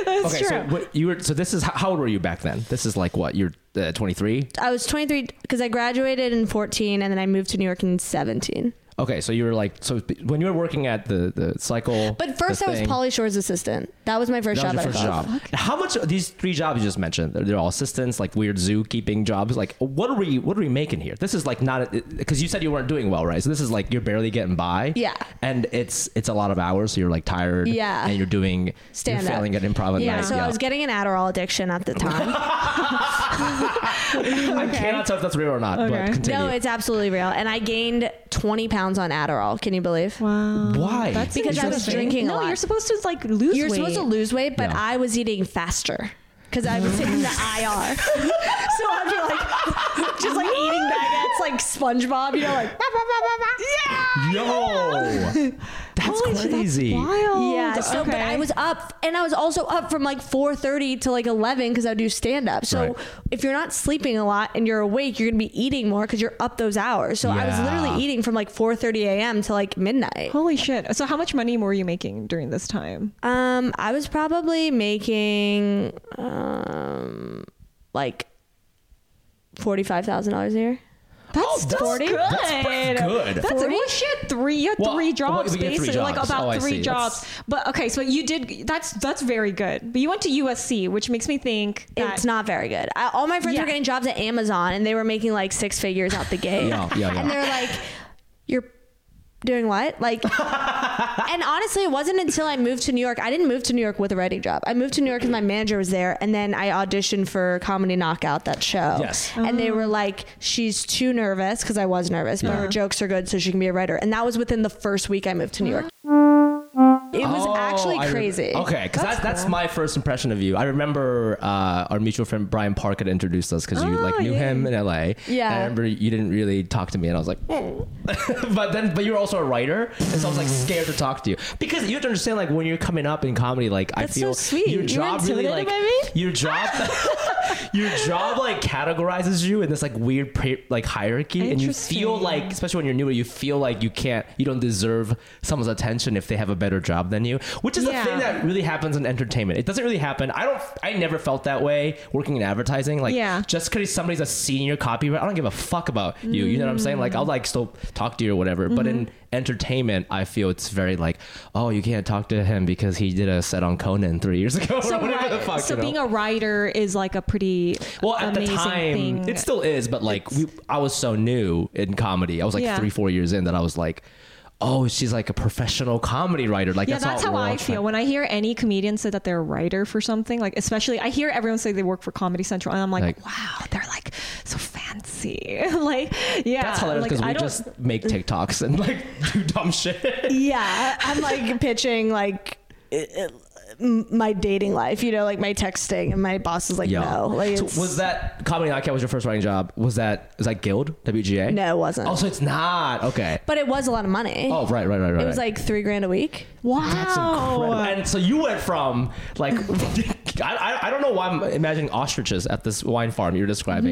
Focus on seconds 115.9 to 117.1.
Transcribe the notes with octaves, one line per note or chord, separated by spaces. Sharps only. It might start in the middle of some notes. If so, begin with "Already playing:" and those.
D4
C4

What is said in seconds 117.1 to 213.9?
It was Oh, actually crazy. okay, because that's, that's my first impression of you. I remember uh, our mutual friend Brian Park had introduced us because you Oh, like knew yeah. him in LA. Yeah. And I remember you didn't really talk to me, and I was like, oh. but then but you were also a writer, and so I was like scared to talk to you because you have to understand like when you're coming up in comedy, like I That's so feel sweet. your job really like your job. Your job like categorizes you in this like weird like hierarchy, and you feel like, especially when you're newer, you feel like you can't, you don't deserve someone's attention if they have a better job than you, which is the Yeah. thing that really happens in entertainment. It doesn't really happen. I don't. I never felt that way working in advertising. Like, Yeah. just because somebody's a senior copywriter, I don't give a fuck about you. You know what I'm saying? Like, I'll like still talk to you or whatever. But in entertainment, I feel it's very like, oh, you can't talk to him because he did a set on Conan three years ago. So, or whatever the ri- fuck. so you know? being a writer is like a pretty well, at amazing the time, thing. it still is, but like we, I was so new in comedy. I was like Yeah. three, four years in that I was like, oh, she's like a professional comedy writer. Like, yeah, that's, that's how I feel when I hear any comedian say that they're a writer for something. Like, especially, I hear everyone say they work for Comedy Central, and I'm like, Like- wow, they're like so fancy. like, yeah, That's hilarious like, because I we just make TikToks and like do dumb shit. Yeah, I'm like pitching like it- it- my dating life, you know, like my texting, and my boss is like, no. Like, so was that comedy knockout was your first writing job? Was that is that Guild WGA? No, it wasn't. Oh, it's not okay. but it was a lot of money. Oh, right, right, right, right. It was right. like three grand a week. wow. That's incredible. And so you went from like I, I, I don't know why I'm imagining ostriches at this wine farm you're describing.